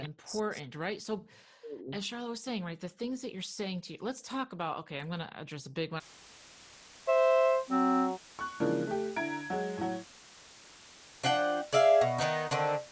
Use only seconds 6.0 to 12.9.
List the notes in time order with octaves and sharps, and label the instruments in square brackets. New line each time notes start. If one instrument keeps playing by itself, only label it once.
[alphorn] C5 [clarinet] E5
[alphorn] F#3 [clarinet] C4
[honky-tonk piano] C#6 F#6
C#3 E3 F3 G#3 A#3 D4
A3 G4
D3 E4 A#5 G#6 D7
F#3 G#3
A2 F#3
[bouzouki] F3 D4 F#5 G5
G#4 D5 E5 F5
B2
D#3 E3 B3 D#4
D3 D#3 C4